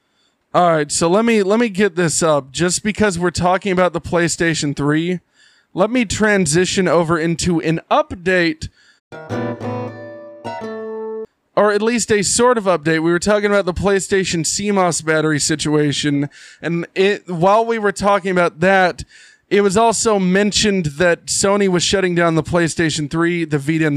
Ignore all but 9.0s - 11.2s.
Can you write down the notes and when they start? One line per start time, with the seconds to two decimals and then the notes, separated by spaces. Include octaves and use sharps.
9.12 D#3 E5
9.30 A#2 G3 B3 E4 D5
9.61 A2 C3 B3
9.87 D5
10.45 E5 F#5 A#5
10.61 A3 A4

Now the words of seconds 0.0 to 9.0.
All right, so let me let me get this up. Just because we're talking about the PlayStation 3, let me transition over into an update